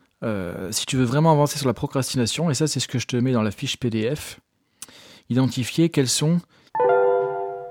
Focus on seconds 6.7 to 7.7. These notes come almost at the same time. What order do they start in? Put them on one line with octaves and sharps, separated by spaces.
A5 B4 G4 F5